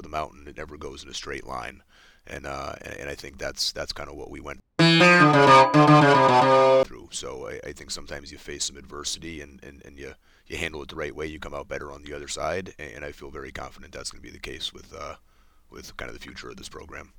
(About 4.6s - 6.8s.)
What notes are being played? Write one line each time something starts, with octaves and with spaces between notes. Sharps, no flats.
E3
F3
D3
C#3
C3
D3
D3
C#3
C3
B2
C3